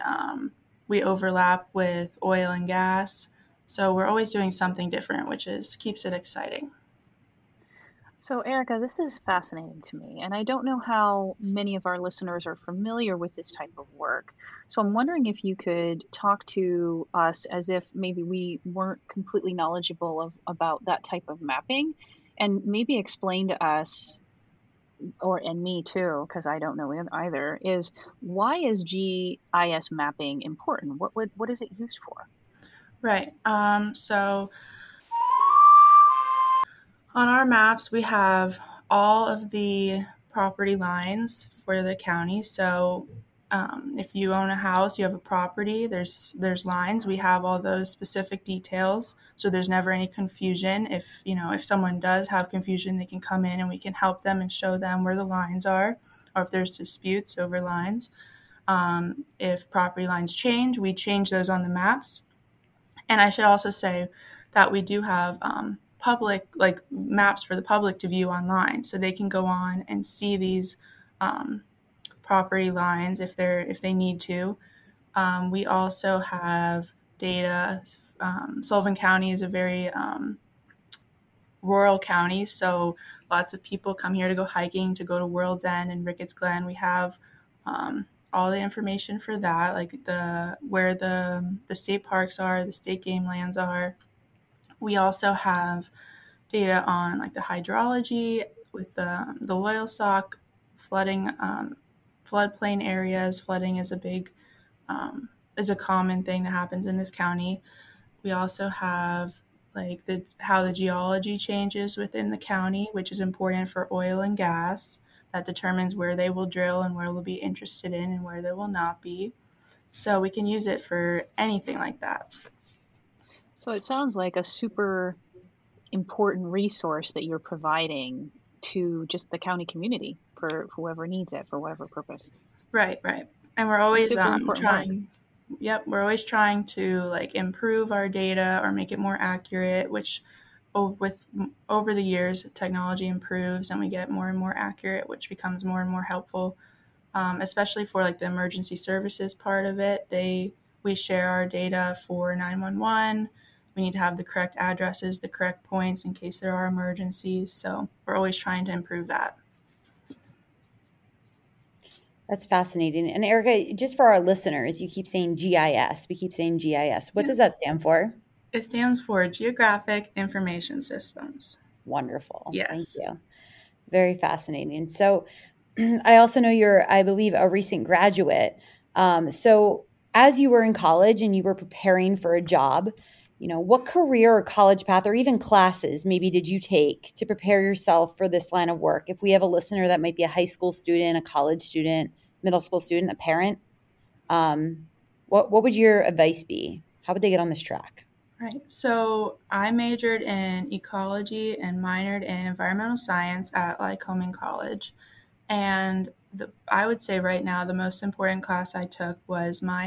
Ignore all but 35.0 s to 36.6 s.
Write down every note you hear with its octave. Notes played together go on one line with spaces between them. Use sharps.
A#5
B5
C6
C#6
D6
C6